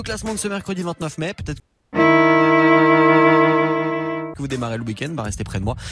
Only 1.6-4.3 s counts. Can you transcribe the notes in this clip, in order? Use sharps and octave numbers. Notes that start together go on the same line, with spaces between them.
D#3 E4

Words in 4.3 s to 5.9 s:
que vous démarrez le week-end, bah restez près de moi.